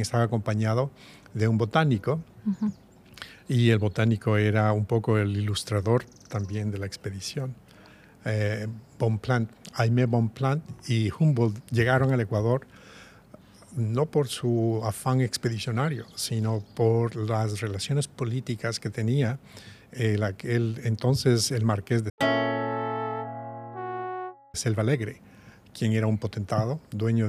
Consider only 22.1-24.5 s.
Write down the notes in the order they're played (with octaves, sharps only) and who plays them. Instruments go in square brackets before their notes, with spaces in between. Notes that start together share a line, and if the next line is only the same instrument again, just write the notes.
[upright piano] A#2 E5 [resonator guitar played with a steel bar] C#4 [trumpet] A4
[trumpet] F#4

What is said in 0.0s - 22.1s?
estaba acompañado de un botánico. Y el botánico era un poco el ilustrador también de la expedición. Eh, Bonpland, Jaime Bonpland y Humboldt llegaron al Ecuador no por su afán expedicionario, sino por las relaciones políticas que tenía el, aquel, entonces el marqués de